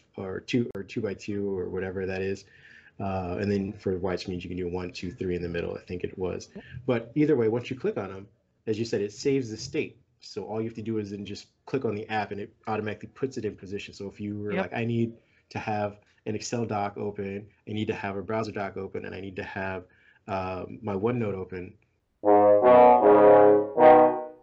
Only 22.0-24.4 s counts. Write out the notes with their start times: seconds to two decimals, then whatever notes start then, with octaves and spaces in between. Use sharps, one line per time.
22.24 G#2
22.63 F#2 B2
23.01 G#2 C#3
23.78 B2 D#3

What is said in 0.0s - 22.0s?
or two or two by two or whatever that is. Uh, and then for widescreens, you can do one, two, three in the middle. I think it was. But either way, once you click on them, as you said, it saves the state. So all you have to do is then just click on the app, and it automatically puts it in position. So if you were yep. like, I need to have an Excel doc open, I need to have a browser doc open, and I need to have uh, my OneNote open,